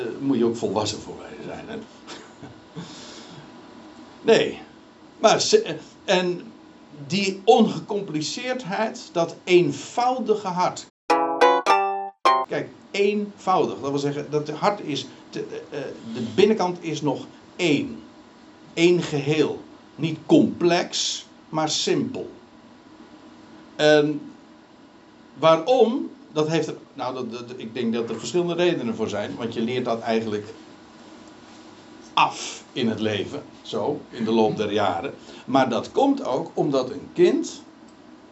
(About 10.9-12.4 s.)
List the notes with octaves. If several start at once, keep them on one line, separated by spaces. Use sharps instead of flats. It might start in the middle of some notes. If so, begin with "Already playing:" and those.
C#3 E3
F#3 C#4 F4 B4
G3 G4 A5
C3 F#3 C6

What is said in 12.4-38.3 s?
Kijk, eenvoudig. Dat wil zeggen, dat het hart is, te, uh, de binnenkant is nog één. Eén geheel. Niet complex, maar simpel. En waarom? Dat heeft er, nou, dat, ik denk dat er verschillende redenen voor zijn, want je leert dat eigenlijk af in het leven, zo, in de loop der jaren. Maar dat komt ook omdat een kind,